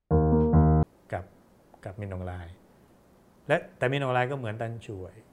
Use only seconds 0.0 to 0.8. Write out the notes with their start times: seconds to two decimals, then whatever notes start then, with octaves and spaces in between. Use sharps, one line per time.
0.11 D#2
0.32 A#3
0.53 D#2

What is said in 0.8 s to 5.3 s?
กับกับมินองลายและแต่มินองลายก็เหมือนตันช่วย